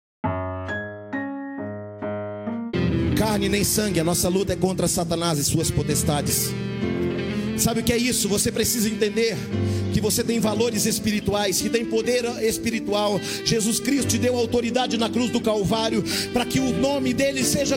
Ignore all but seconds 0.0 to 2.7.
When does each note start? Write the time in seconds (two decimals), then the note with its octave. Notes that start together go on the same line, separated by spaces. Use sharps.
0.24 F#2
0.68 G#2 G#6
1.13 C#4 A#6
1.58 G#2
2.02 G#2
2.47 A#3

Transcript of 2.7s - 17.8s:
carne nem sangue, a nossa luta é contra Satanás e suas potestades. Sabe o que é isso? Você precisa entender que você tem valores espirituais, que tem poder espiritual. Jesus Cristo te deu autoridade na cruz do Calvário para que o nome dele seja